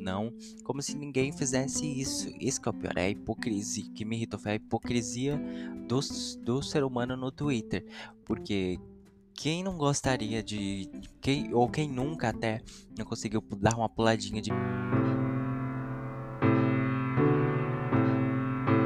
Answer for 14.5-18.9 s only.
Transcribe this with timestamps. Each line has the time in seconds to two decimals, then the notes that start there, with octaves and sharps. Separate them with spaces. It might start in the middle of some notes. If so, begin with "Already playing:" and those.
Already playing: G2 B2
14.92 A2 C3
16.42 A2 C3
17.17 B2 D3
17.92 A2 C3
18.67 A2 C3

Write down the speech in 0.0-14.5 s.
não, como se ninguém fizesse isso. Isso que é o pior, é a hipocrisia, que me irritou foi a hipocrisia do, do ser humano no Twitter. Porque quem não gostaria de. Quem, ou quem nunca até não conseguiu dar uma puladinha de